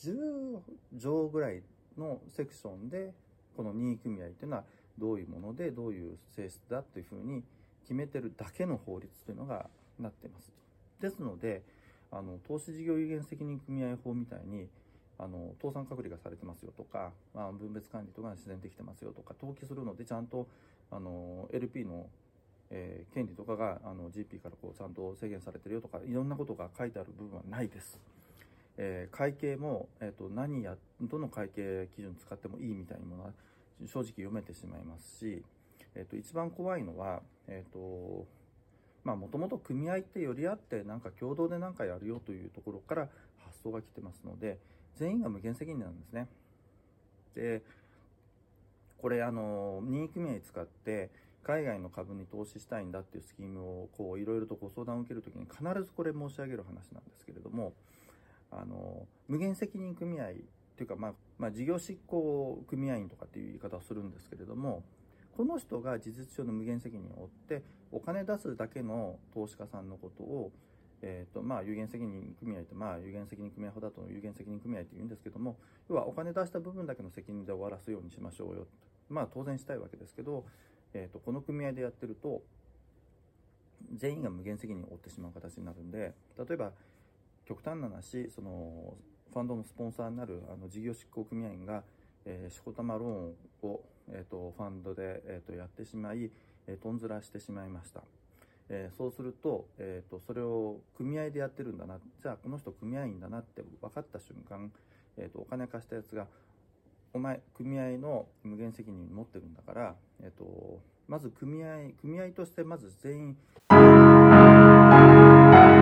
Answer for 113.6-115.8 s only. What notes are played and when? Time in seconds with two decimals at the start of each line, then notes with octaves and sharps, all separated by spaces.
113.70 F#2 C#3 G#3 E4 B5
114.31 F#2 C#3 G#3 E4
114.91 F#2 C#3 G#3 E4 G#5
115.52 F#2 C#3 G#3 E4 F#5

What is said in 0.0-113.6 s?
10条ぐらいのセクションでこの任意組合っていうのはどういうものでどういう性質だというふうに決めてるだけの法律というのがなってます。ですのであの投資事業有限責任組合法みたいにあの倒産隔離がされてますよとか、まあ、分別管理とか自然できてますよとか登記するのでちゃんと あの LP の、えー、権利とかがあの GP からこうちゃんと制限されてるよとかいろんなことが書いてある部分はないです。えー、会計も、えーと、何やどの会計基準使ってもいいみたいなものは正直読めてしまいますし、えーと、一番怖いのは、えーとまあ、もともと組合って寄り合ってなんか共同で何かやるよというところから発想が来てますので、全員が無限責任なんですね。で、これあの、任意組合使って海外の株に投資したいんだっていうスキームをこういろいろとご相談を受けるときに必ずこれ申し上げる話なんですけれども、あの、無限責任組合っていうか、まあ、まあ、事業執行組合員とかっていう言い方をするんですけれども、この人が事実上の無限責任を負ってお金出すだけの投資家さんのことをえーとまあ、有限責任組合って、まあ、有限責任組合法だと有限責任組合って言うんですけども要はお金出した部分だけの責任で終わらすようにしましょうよまあ当然したいわけですけど、えーと、この組合でやってると全員が無限責任を負ってしまう形になるんで例えば極端な話そのファンドのスポンサーになるあの事業執行組合員が、えー、しこたまローンを、えーと、ファンドで、えーと、とやってしまい、えー、とんずらしてしまいました。えー、そうすると,、えーと、それを組合でやってるんだなじゃあこの人組合員だなって分かった瞬間、えーと、お金貸したやつがお前組合の無限責任持ってるんだから、えーと、まず組合組合としてまず全員